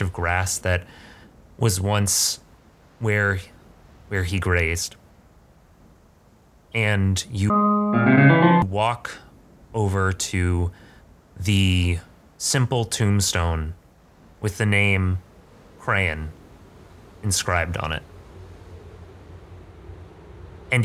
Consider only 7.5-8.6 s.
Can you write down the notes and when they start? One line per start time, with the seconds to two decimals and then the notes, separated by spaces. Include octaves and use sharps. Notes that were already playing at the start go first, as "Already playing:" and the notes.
Already playing: G#3
7.94 A#2
8.06 C3
8.18 C#3
8.30 E3
8.42 F3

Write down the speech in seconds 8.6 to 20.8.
walk over to the simple tombstone with the name Crayon inscribed on it. And